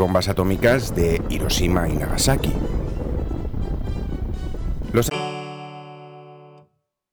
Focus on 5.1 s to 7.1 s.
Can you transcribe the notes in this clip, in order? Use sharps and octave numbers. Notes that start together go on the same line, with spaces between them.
D3 F#3